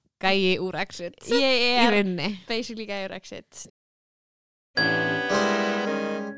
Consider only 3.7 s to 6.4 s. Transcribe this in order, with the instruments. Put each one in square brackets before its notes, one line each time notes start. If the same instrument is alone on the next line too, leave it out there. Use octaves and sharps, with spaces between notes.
[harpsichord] A1 [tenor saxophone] B3 [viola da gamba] C#4 D4 G4 [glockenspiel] G#6
[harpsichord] G3 G#3 C5 [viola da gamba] E4 A#4
[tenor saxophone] D#3 [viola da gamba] C#4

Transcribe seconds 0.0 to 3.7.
gæi úr exit ég er basically gæður exit.